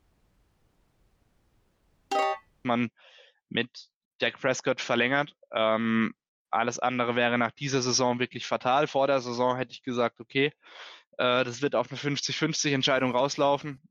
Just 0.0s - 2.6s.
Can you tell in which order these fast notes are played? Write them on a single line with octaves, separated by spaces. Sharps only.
G4 D#5 C#5 A5